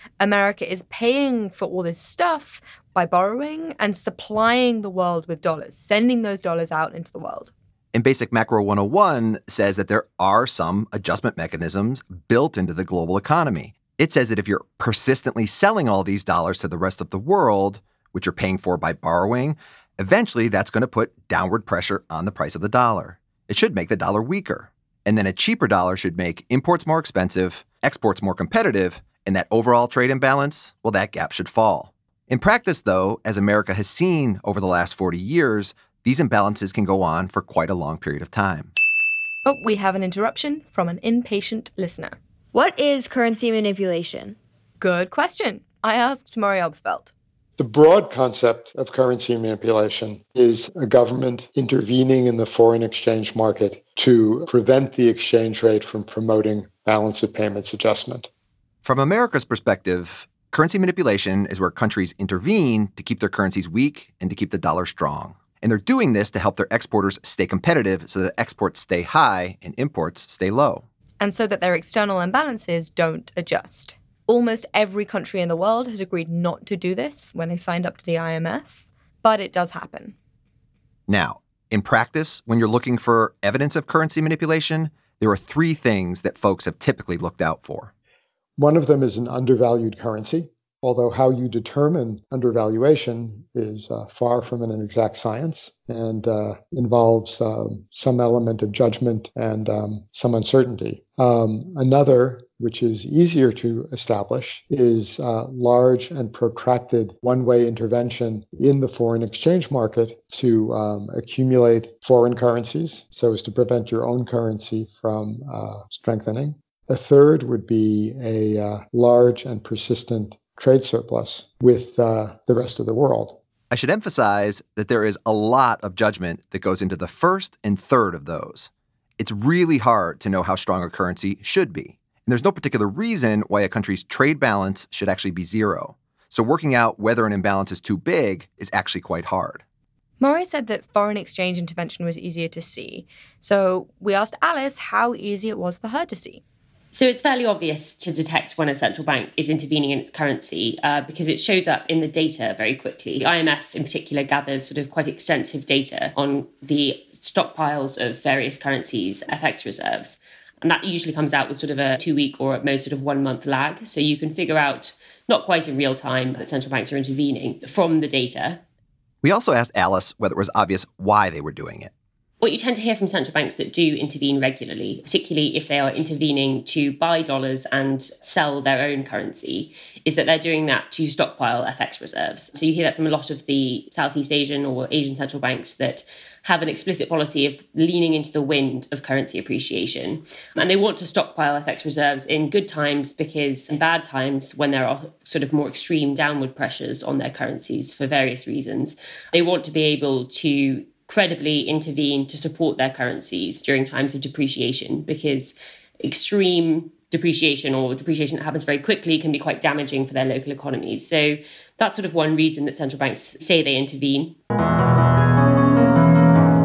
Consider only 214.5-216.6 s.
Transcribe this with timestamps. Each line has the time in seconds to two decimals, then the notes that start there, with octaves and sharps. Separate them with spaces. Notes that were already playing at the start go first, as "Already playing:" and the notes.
Already playing: A#2 G#3 B3
214.58 E2
214.78 B2
214.98 E2
215.17 G#4
215.37 C#4
215.57 C#4
215.76 A#3
215.95 E3
216.15 A#3
216.35 G#2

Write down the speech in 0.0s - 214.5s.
America is paying for all this stuff by borrowing and supplying the world with dollars, sending those dollars out into the world. And Basic Macro 101 says that there are some adjustment mechanisms built into the global economy. It says that if you're persistently selling all these dollars to the rest of the world, which you're paying for by borrowing, eventually that's going to put downward pressure on the price of the dollar. It should make the dollar weaker. And then a cheaper dollar should make imports more expensive, exports more competitive, and that overall trade imbalance, well, that gap should fall. In practice, though, as America has seen over the last 40 years, these imbalances can go on for quite a long period of time. Oh, we have an interruption from an impatient listener. What is currency manipulation? Good question. I asked Maury Obstfeld. The broad concept of currency manipulation is a government intervening in the foreign exchange market to prevent the exchange rate from promoting balance of payments adjustment. From America's perspective, currency manipulation is where countries intervene to keep their currencies weak and to keep the dollar strong. And they're doing this to help their exporters stay competitive so that exports stay high and imports stay low. And so that their external imbalances don't adjust. Almost every country in the world has agreed not to do this when they signed up to the IMF, but it does happen. Now, in practice, when you're looking for evidence of currency manipulation, there are three things that folks have typically looked out for. One of them is an undervalued currency, although how you determine undervaluation is uh, far from an exact science and uh, involves um, some element of judgment and um, some uncertainty. Um, another which is easier to establish, is uh, large and protracted one way intervention in the foreign exchange market to um, accumulate foreign currencies so as to prevent your own currency from uh, strengthening. A third would be a uh, large and persistent trade surplus with uh, the rest of the world. I should emphasize that there is a lot of judgment that goes into the first and third of those. It's really hard to know how strong a currency should be. And there's no particular reason why a country's trade balance should actually be zero. So working out whether an imbalance is too big is actually quite hard. Maury said that foreign exchange intervention was easier to see. So we asked Alice how easy it was for her to see. So it's fairly obvious to detect when a central bank is intervening in its currency uh, because it shows up in the data very quickly. The IMF, in particular, gathers sort of quite extensive data on the stockpiles of various currencies, FX reserves. And that usually comes out with sort of a two week or at most sort of one month lag. So you can figure out, not quite in real time, that central banks are intervening from the data. We also asked Alice whether it was obvious why they were doing it. What you tend to hear from central banks that do intervene regularly, particularly if they are intervening to buy dollars and sell their own currency, is that they're doing that to stockpile FX reserves. So you hear that from a lot of the Southeast Asian or Asian central banks that have an explicit policy of leaning into the wind of currency appreciation. And they want to stockpile FX reserves in good times because in bad times, when there are sort of more extreme downward pressures on their currencies for various reasons, they want to be able to credibly intervene to support their currencies during times of depreciation because extreme depreciation or depreciation that happens very quickly can be quite damaging for their local economies. So that's sort of one reason that central banks say they intervene.